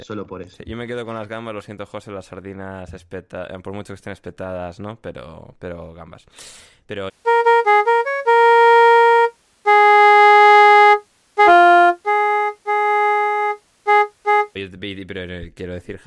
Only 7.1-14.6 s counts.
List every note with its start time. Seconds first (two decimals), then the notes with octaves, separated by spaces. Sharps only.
7.26 A#4
7.46 A#4
7.66 G#4
7.87 A#4
8.06 C#5
8.27 A#4
9.67 G#4
11.38 G#4
11.47 F4
12.06 G#4
12.67 G#4
13.87 G#4
14.26 G#4